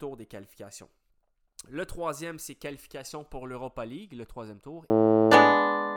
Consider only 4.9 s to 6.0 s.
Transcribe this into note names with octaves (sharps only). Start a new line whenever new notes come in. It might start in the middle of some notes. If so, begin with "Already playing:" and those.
Already playing: A2
G#3 B3 D4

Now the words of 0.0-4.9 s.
tour des qualifications. Le troisième, c'est qualification pour l'Europa League, le troisième tour.